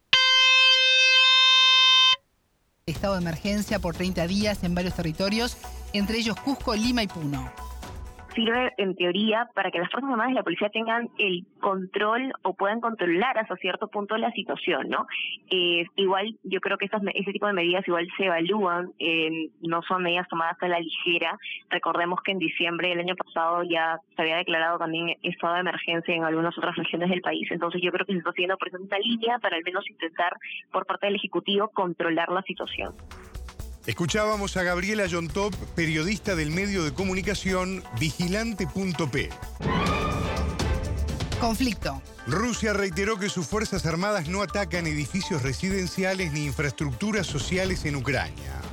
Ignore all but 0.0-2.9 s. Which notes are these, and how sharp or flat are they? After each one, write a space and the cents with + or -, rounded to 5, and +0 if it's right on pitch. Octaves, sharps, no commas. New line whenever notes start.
C5 -10